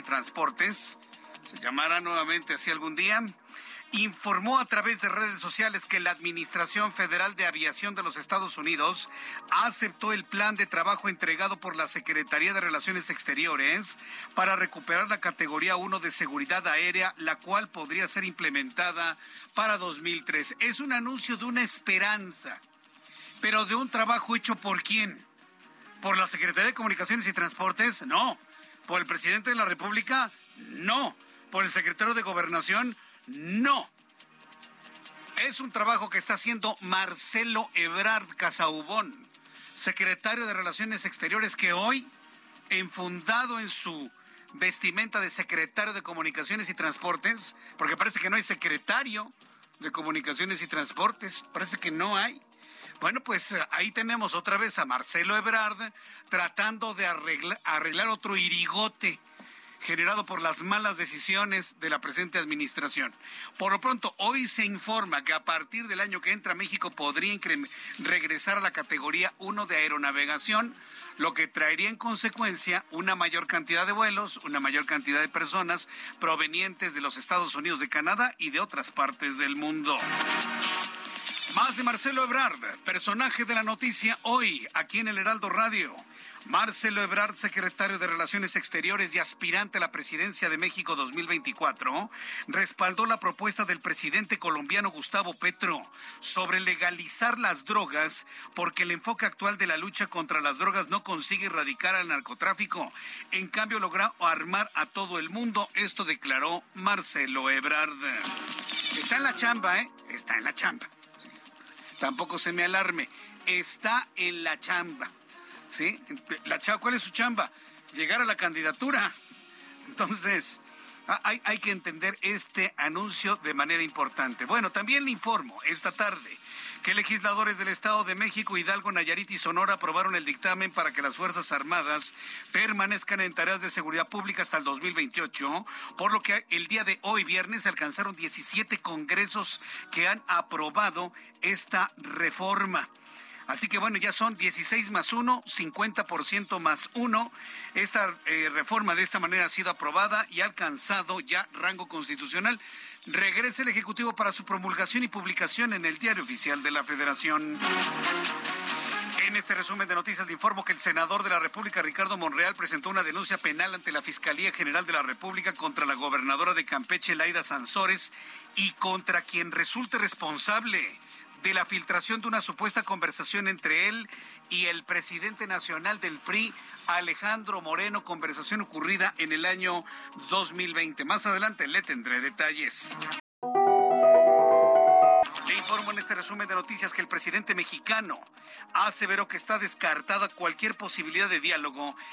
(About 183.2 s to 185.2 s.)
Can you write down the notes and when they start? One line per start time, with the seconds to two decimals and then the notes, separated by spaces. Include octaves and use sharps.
183.43 B3
183.55 G4
183.66 G3 F#5
183.79 F#5
183.90 B3 E5
184.03 D#5
184.14 E4 B4
184.27 G4
184.39 A3 B4
184.51 C5
184.62 A3 C5
184.75 F#5
184.87 A3 F#5
185.02 D#5